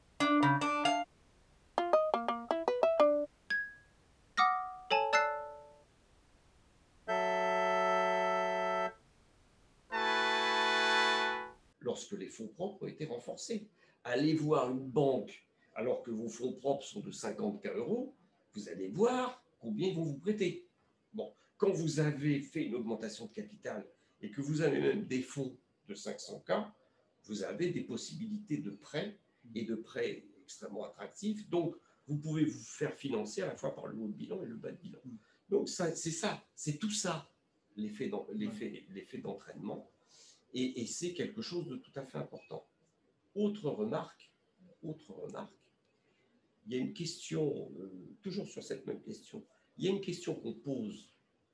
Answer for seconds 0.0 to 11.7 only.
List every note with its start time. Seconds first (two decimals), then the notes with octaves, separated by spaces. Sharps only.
0.20 D4
0.43 C#3
0.61 D4
0.85 F5
1.78 F4
1.93 D#5
2.14 A#3
2.28 A#3
2.51 E4
2.68 B4
2.83 E5
3.00 D4
3.50 G#6
4.37 F#5 D6 D#6 F6 A#6
4.91 A4 C#5 G#5 A5
5.13 D5 A5 E6 F#6 A6 C7
7.08 F#3 A4 E5 G6
9.93 A3 E4 F#4 B4 G#5 A5